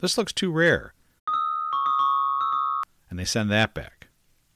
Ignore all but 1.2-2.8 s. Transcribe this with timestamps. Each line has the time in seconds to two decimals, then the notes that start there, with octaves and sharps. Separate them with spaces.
1.27 D#6
1.34 E6
1.73 C#6
1.86 D#6
1.99 C#6
2.41 E6
2.52 D#6